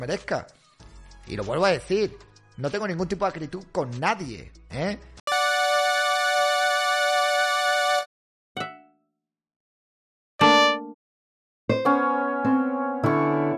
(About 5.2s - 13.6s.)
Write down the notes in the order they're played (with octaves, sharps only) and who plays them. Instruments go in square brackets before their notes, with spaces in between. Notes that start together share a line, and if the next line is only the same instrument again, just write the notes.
[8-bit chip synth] D5 F#5
[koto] E5 F#5
[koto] A3 A#3 D4 [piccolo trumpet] D5
[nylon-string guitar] C5
[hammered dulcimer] B3 C#4
[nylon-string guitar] C4
[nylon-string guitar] D3 [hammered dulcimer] E4 C#6